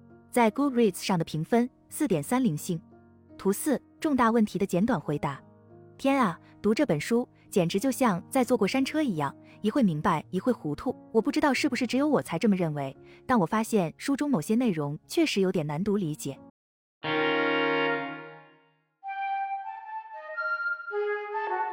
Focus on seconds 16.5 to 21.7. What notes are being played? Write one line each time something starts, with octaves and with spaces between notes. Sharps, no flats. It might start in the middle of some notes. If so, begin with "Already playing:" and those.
D#3 C#4 F4 A#4
G5
A5
A5
D#5
F6
G#4
A5
F#4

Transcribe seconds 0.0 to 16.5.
在 Goodreads 上的评分四点三零星。图四重大问题的简短回答。天啊，读这本书简直就像在坐过山车一样，一会明白，一会糊涂。我不知道是不是只有我才这么认为，但我发现书中某些内容确实有点难读理解。